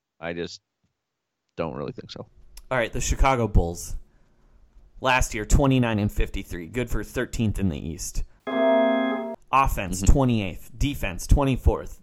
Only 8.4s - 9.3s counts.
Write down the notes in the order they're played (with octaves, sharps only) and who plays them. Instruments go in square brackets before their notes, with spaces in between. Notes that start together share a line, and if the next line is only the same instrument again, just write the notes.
[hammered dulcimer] A#3 G4 E5 [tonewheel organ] C4 G#4